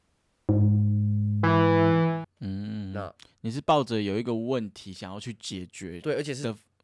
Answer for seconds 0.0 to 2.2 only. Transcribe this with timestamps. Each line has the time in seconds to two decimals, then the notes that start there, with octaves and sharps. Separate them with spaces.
0.49 G#2
1.43 E3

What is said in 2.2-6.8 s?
嗯，那你是抱着有一个问题想要去解决，对，而且是